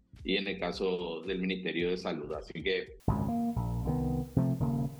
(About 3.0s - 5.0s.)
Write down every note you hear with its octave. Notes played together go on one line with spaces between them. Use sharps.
G#1 C#2 F#2
A#3
A#1
C2 D#3 B3
C3 F3 A3
D#1 C#3 A#3